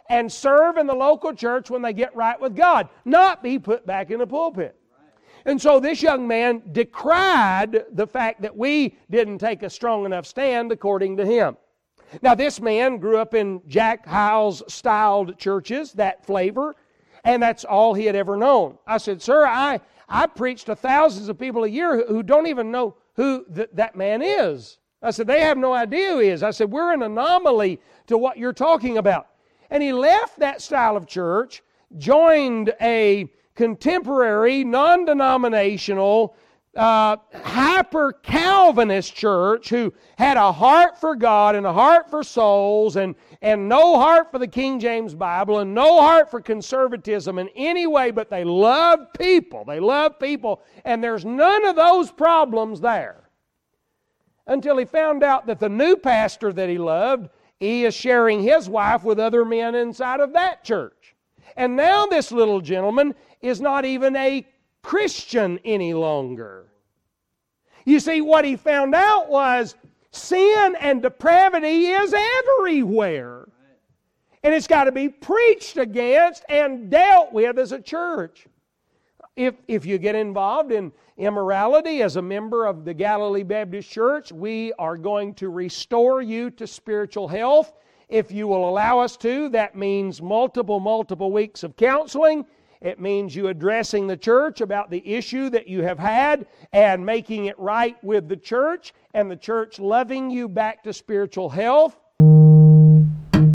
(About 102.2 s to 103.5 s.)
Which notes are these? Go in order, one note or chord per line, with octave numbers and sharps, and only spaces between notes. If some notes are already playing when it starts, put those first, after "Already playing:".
Already playing: D#3
D#3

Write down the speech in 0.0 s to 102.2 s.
and serve in the local church when they get right with God, not be put back in the pulpit. And so this young man decried the fact that we didn't take a strong enough stand according to him. Now, this man grew up in Jack Hyles styled churches, that flavor, and that's all he had ever known. I said, Sir, I, I preach to thousands of people a year who don't even know who th- that man is. I said, They have no idea who he is. I said, We're an anomaly to what you're talking about. And he left that style of church, joined a contemporary, non denominational, uh, hyper Calvinist church who had a heart for God and a heart for souls and, and no heart for the King James Bible and no heart for conservatism in any way, but they love people. They love people, and there's none of those problems there. Until he found out that the new pastor that he loved, he is sharing his wife with other men inside of that church. And now this little gentleman is not even a Christian any longer. You see, what he found out was sin and depravity is everywhere. And it's got to be preached against and dealt with as a church. If, if you get involved in immorality as a member of the Galilee Baptist Church, we are going to restore you to spiritual health. If you will allow us to, that means multiple, multiple weeks of counseling. It means you addressing the church about the issue that you have had and making it right with the church and the church loving you back to spiritual health.